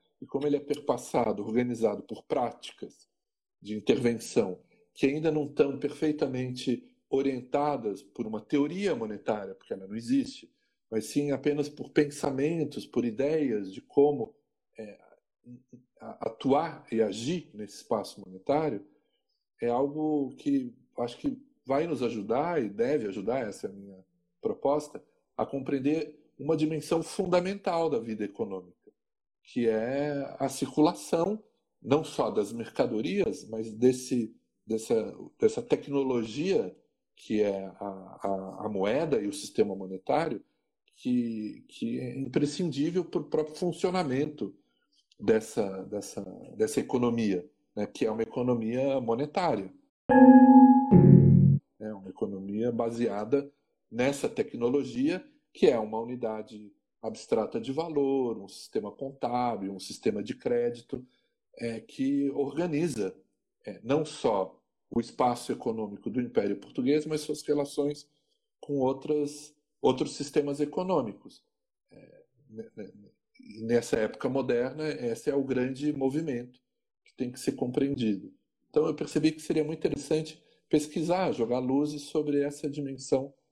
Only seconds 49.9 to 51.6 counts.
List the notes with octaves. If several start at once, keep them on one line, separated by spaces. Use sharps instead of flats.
B3 C4 G#5 A5
G2 C#3 F3 F#3 A3